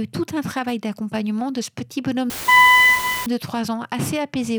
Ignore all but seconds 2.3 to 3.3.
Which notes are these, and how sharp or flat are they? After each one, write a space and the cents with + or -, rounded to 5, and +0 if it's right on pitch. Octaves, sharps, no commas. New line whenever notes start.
B5 +20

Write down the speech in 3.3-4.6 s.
de 3 ans, assez apaisé